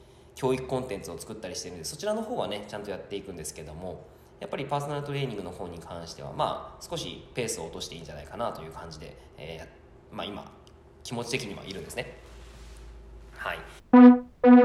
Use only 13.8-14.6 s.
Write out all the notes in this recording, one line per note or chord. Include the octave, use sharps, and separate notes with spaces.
B3
B3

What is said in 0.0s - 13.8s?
教育コンテンツを作ったりしてるんでそちらの方はねちゃんとやっていくんですけどもやっぱりパーソナルトレーニングの方に関してはまあ少しペースを落としていいんじゃないかなという感じで、えー、まあ、今気持ち的にはいるんですね。はい。